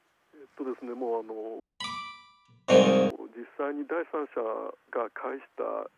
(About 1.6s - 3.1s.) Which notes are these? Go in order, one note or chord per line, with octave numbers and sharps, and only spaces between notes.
B5 D6
C2 G#2 D#3 F3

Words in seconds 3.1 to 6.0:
実際に第三者が介した